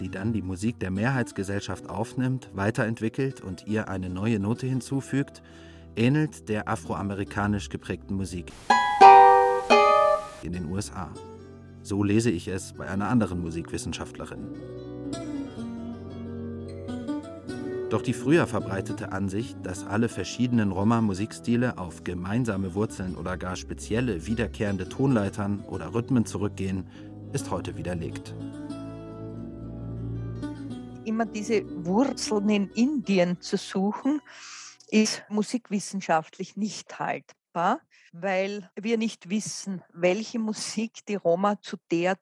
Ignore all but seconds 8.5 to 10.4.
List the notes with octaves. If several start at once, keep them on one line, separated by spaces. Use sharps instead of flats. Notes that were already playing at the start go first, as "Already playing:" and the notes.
G#5 B5
G4 B4 A#5 D6
G#4 D5 D#5